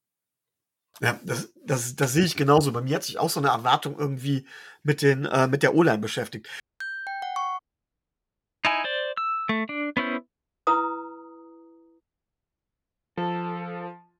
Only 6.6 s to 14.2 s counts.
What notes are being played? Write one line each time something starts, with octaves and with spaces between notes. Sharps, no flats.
G6
G5
F#5
C#6
D#4 E4 G#5
C5 D5
E6
A3
D4
B3 C#4 E4 C5
E4 B4 A#5 D#6
F3 A4